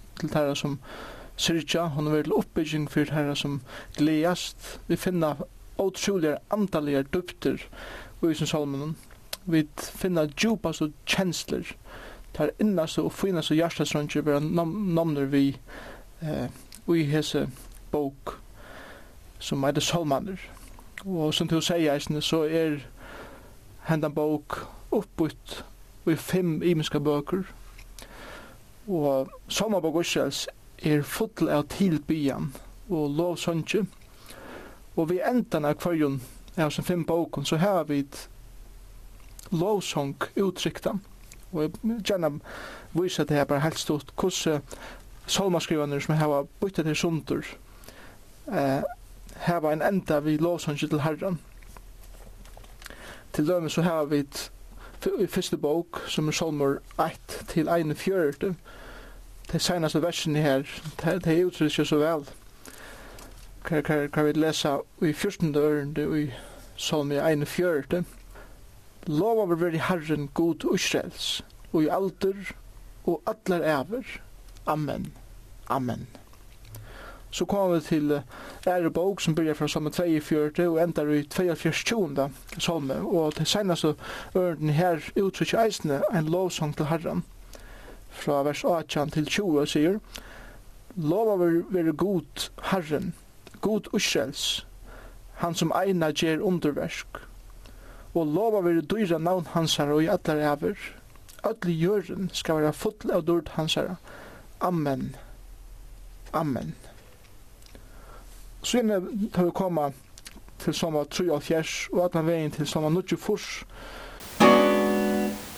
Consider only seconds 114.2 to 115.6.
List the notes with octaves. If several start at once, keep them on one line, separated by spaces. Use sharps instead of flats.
G#3 B3 C#4 D4 F#4 G#4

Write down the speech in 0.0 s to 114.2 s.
til det som syrja. Hun er vært til oppbygging for det som gledast. Vi finner utroligere antallige dupter i sin salmen. Vi finner djupast og kjensler. Det er innast og finast og hjertestrønger vi har namner vi eh, i hese bok som er det Solmaner. Og som du sier, eisne, så er hendan bok oppbytt i fem imenska bøker. Og Salmabok Israels er full av tilbyan og lovsønge. Og vi endan av kvarjon av sin fem boken, så har vi et lovsong uttrykta. Og jeg gjerne viser det her bare helt stort hvordan salmaskrivene som har byttet til sunder eh, hava en enda vi lovsangi til Herren. Til dømes så hava vi i første bok, som er Salmer 1 til fjörde. Det senaste versene her, det er uttrykker så vel. Kan kan, kan vi lesa i 14. ørende i Salmer fjörde, Lova var veri Herren god Israels, og i alder og atler æver. Amen. Amen. Så kom vi til ære bok som byrjar fra salme 42 og ender i 42. salme. Og til seneste ørenden her uttrykker eisene en lovsang til Herren. Fra vers 18 til 20 sier Lova være god Herren, god Israels, han som eina gjer underversk. Og lova vil dyra navn hansara og i allar æver. Ötli jörren skal være full av dyrt hans her Amen. Amen. Så inne tar vi komma til sommer 73 og atna veien til sommer 94